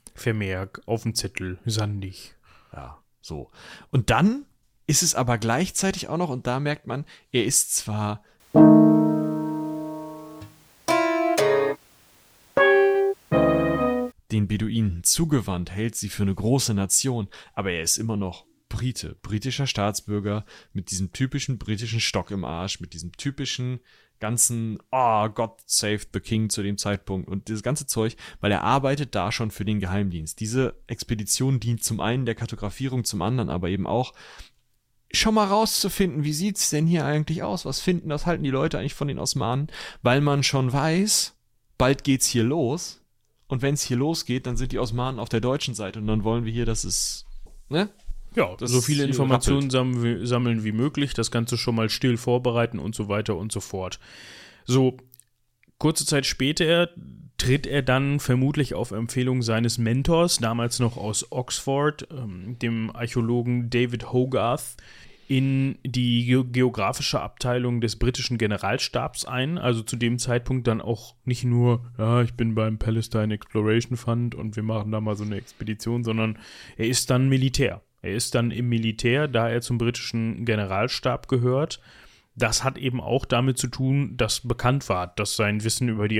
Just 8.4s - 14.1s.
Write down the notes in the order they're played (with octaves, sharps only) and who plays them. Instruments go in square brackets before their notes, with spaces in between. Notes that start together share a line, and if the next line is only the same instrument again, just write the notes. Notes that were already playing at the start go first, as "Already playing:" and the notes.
[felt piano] D#3 A3 D#4
[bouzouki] E4 F4
A2 C#3 D#4
[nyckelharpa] G4 [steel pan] C#5
[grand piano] D2 C4 C#4 [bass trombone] E3 [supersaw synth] D#5
[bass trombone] B3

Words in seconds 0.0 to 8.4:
Vermerk auf dem Zettel, sandig. Ja, so. Und dann ist es aber gleichzeitig auch noch, und da merkt man, er ist zwar